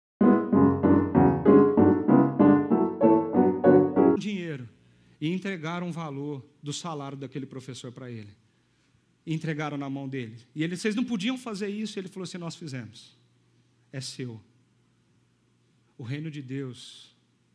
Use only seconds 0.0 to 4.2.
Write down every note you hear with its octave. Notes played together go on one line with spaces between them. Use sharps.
G#3 B3 E4
F#2 C#3 G#3
F#2 E3 G#3 D4
E2 C#3 F#3
D3 G#3 C#4 G#4
G#2 F#3 A3 D4
C#3 G#3 B3 E4
D3 G#3 D4
F#3 A3 E4 A4
E3 A3 E4 A4 C#5
F#3 B3 D4
D3 F#3 B3 F#4 C#5
F#3 C#4 E4 G#4